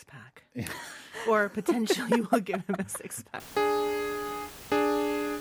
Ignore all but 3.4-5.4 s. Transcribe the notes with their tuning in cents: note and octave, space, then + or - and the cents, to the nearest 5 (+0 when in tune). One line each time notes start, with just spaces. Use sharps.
D4 +0 G#4 +0
D4 +0 G#4 +0